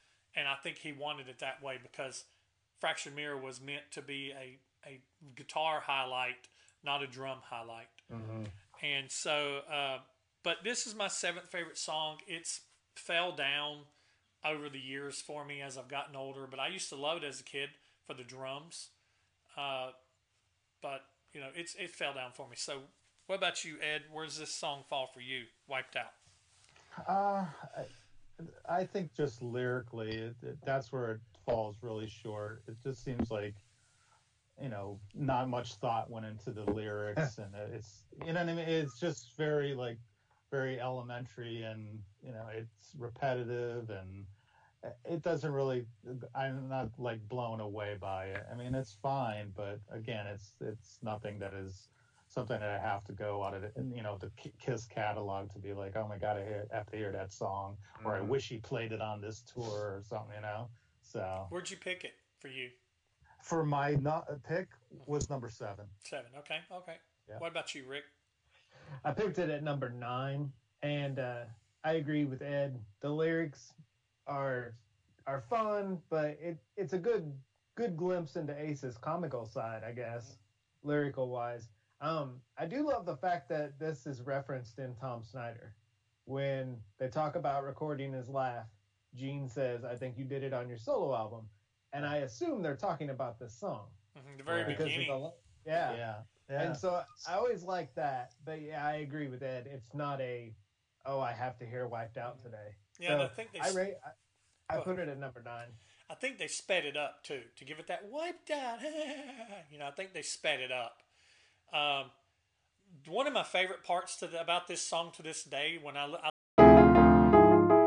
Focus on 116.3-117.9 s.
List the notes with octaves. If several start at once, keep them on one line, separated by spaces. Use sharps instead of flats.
D2 C3 F3 E4 G#4
F4
D2 C3 F3 F4
G#2 F3 E4 G#4
F4
E4 G#4